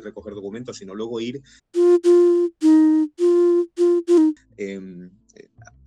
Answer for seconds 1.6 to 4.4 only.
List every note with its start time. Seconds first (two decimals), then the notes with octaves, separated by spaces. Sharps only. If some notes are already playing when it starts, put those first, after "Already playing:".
1.75 F4
2.04 F4
2.62 D#4
3.19 F4
3.78 F4
4.08 F4
4.18 D#4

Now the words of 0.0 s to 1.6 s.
y recoger documentos, sino luego ir